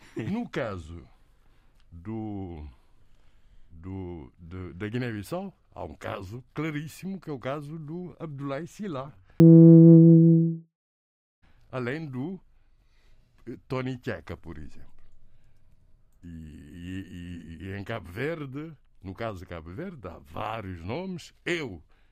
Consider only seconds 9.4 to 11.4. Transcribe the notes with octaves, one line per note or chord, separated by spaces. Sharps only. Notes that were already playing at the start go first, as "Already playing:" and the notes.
Already playing: E3